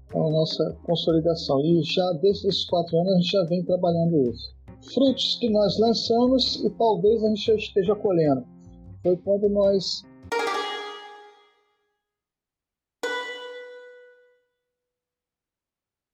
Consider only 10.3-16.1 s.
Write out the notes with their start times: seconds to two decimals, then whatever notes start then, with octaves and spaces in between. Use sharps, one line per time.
10.32 A#4
10.39 G#4
10.47 G4
10.54 G#4
13.03 B4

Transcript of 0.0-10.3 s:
Então, a nossa consolidação. E já desde esses quatro anos a gente já vem trabalhando isso. Frutos que nós lançamos e talvez a gente já esteja colhendo. Foi quando nós